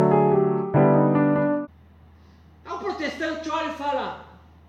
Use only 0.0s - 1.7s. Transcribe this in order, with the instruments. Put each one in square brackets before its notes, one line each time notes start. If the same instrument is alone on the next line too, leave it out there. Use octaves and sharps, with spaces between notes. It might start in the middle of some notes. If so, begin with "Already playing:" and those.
Already playing: [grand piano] D3 F#3 A3
G#4
G4
D3 G3 B3 E4
D#4
D4
D4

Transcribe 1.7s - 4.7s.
Aí o protestante olha e fala: